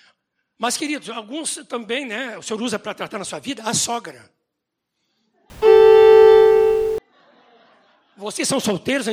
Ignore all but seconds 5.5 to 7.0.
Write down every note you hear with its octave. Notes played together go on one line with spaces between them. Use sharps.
G4 A4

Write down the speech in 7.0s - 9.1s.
Vocês são solteiros, não